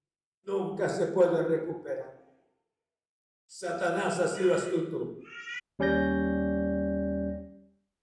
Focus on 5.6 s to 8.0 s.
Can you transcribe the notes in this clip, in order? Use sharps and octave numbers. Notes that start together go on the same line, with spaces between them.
D#2 G3 C#4 D5 G6 A#6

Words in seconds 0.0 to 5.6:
nunca se puede recuperar. Satanás ha sido astuto.